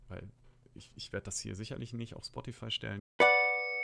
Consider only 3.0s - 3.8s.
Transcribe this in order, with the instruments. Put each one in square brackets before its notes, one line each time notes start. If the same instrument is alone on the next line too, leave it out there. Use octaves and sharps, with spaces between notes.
[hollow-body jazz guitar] B4 D5 F#5 [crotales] C#7